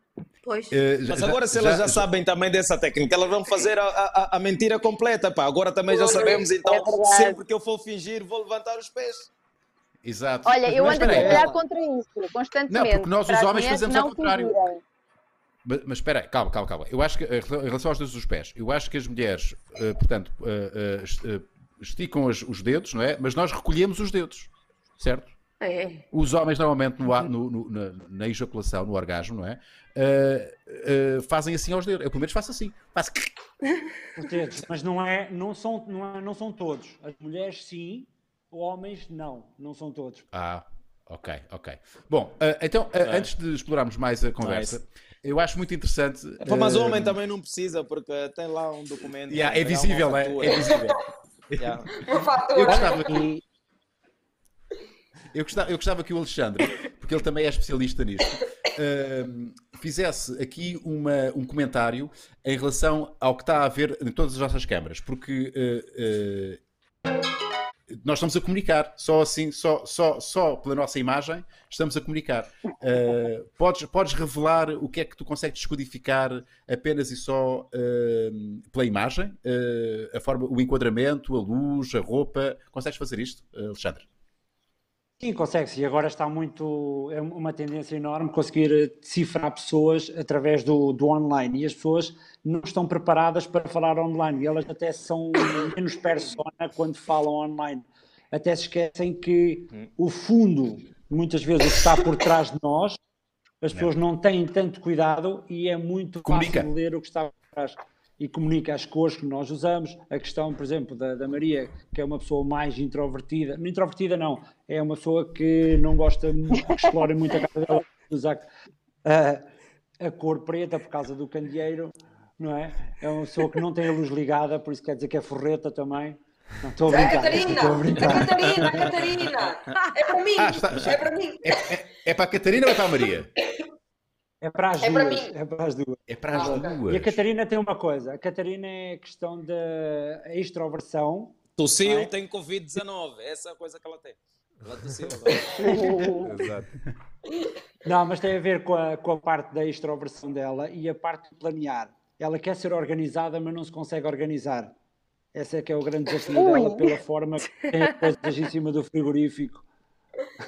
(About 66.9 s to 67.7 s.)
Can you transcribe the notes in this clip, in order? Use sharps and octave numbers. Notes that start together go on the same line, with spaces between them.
E3 C4 A#4 C5 C#5
C6 C#6 D#6 E6 G#6 C#7
G#4 B5 C6 E6
D#5 F#5 B5